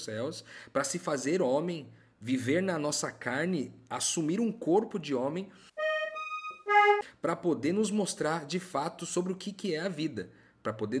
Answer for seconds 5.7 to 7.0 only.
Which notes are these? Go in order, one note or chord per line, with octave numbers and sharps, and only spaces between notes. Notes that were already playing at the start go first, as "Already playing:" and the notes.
D#5
D#6
G#4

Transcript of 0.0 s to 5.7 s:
céus para se fazer homem viver na nossa carne, assumir um corpo de homem